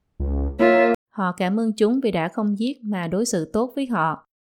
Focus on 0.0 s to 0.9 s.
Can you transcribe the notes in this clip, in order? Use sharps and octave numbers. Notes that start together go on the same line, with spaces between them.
C#2
A#3 F4 C#5 E5